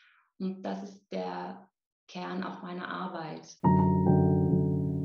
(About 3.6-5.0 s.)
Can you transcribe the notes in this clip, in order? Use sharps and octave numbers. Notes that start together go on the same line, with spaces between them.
F#2 D3 F#3 A#5
A#5
F#2 D3 F#3 G5
F#2 D3 F#3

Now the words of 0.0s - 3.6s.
Und das ist der Kern auch meiner Arbeit.